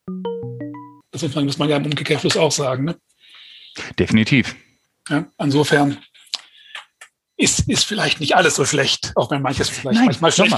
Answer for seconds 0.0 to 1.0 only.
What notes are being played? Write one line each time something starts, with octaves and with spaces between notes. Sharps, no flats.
F#3
A#4
B2
D4
B5